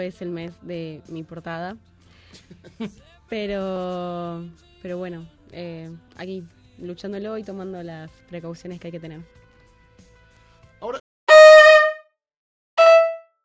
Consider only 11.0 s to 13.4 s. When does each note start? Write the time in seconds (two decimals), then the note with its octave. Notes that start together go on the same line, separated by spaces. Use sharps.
11.29 D#5
12.78 E5